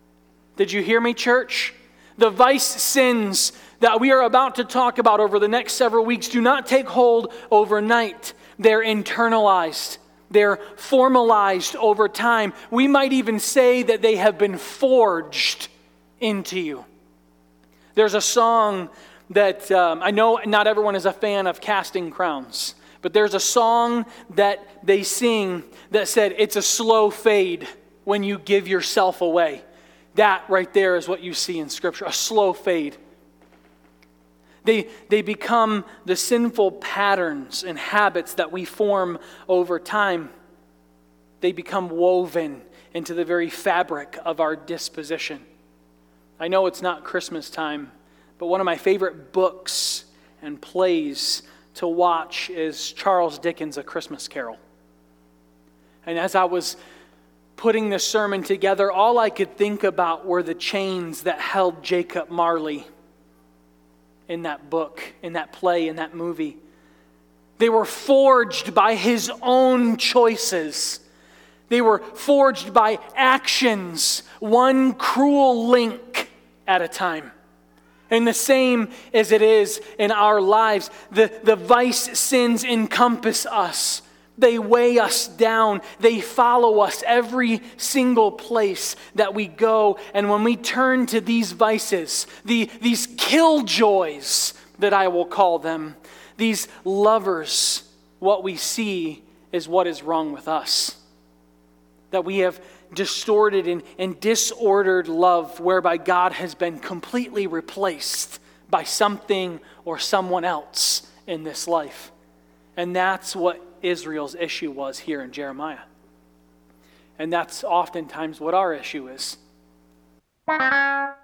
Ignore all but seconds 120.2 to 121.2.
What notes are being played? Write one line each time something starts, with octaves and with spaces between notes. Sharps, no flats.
D#4
C4
C#4